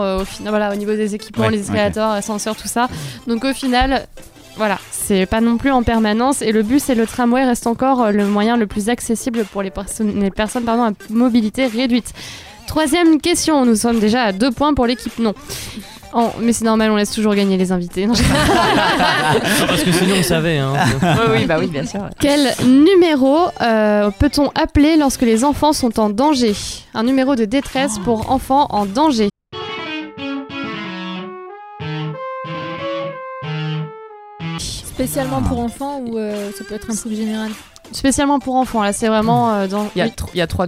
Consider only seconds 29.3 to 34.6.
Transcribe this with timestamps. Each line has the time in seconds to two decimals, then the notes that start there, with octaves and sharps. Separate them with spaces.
29.53 F#4 A4
29.62 G#4
29.69 F#4
29.78 E4
29.85 D#4 A4
30.18 C#4
30.50 C#4 E4
30.64 A3
30.73 G#3
30.84 F#3
31.16 F#4
31.48 G#4
31.81 D#3 A4
32.13 C5
32.46 E3 C5
32.55 D#3
32.62 E3
32.79 E3 C#5
33.11 C5
33.43 D#3 A4
34.08 G#4
34.41 E3